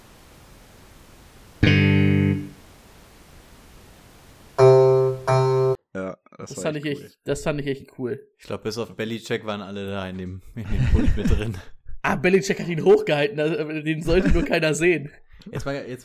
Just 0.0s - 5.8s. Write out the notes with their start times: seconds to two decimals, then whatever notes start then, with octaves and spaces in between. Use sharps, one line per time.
1.63 G2 D3
4.59 C3
5.28 C3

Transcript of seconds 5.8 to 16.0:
Ja, Das, das, war fand ich echt cool. echt, das fand ich echt cool. Ich glaube, bis auf Bellycheck waren alle da in dem, in dem Pult mit drin. Ah, Belichick hat ihn hochgehalten, also, den sollte nur keiner sehen. Jetzt mal, jetzt